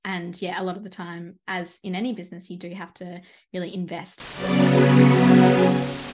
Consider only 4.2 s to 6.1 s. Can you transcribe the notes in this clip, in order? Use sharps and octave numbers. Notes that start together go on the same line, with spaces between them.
C#3 F#3 B3 D5
E5
G#5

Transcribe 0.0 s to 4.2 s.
and yeah, a lot of the time, as in any business, you do have to really invest